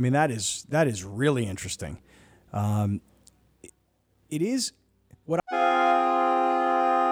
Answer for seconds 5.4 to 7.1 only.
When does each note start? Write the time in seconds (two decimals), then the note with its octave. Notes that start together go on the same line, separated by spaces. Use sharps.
5.48 F#5
5.52 C4 F4 G#4 F5 G#5